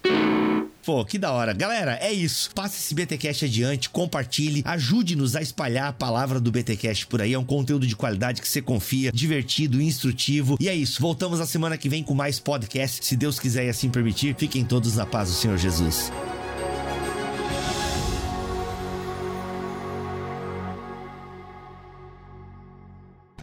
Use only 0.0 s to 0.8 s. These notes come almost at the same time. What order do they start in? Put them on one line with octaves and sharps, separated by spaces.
F#4 A3 D#4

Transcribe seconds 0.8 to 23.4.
Pô, que da hora. Galera, é isso. Passe esse BTcast adiante, compartilhe, ajude-nos a espalhar a palavra do BTcast por aí. É um conteúdo de qualidade que você confia, divertido, instrutivo. E é isso. Voltamos a semana que vem com mais podcast, se Deus quiser e assim permitir. Fiquem todos na paz do Senhor Jesus.